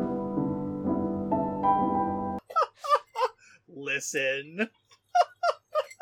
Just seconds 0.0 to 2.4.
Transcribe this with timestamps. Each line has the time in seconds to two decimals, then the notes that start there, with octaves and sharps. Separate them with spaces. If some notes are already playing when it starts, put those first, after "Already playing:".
Already playing: D3 G3 B3 E4
0.37 D3
0.84 G3 B3 E4
1.31 D3 E5 A5
1.63 G5 B5
1.79 G3 B3 E4
1.95 G5 B5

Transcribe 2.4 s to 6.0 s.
Listen.